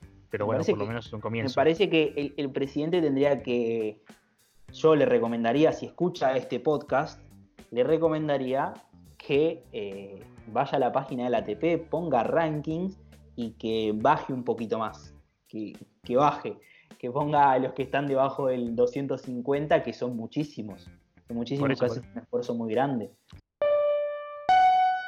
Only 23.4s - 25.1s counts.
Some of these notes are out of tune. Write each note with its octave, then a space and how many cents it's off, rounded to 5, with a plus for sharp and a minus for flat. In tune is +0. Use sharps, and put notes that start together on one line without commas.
D5 -5
F#5 +5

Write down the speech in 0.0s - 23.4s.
pero bueno, por lo menos es un comienzo. Me parece que el, presidente tendría que, yo le recomendaría, si escucha este podcast, le recomendaría que eh, vaya a la página del ATP, ponga rankings y que baje un poquito más, que, que baje, que ponga a los que están debajo del 250, que son muchísimos muchísimos que hacen un esfuerzo muy grande.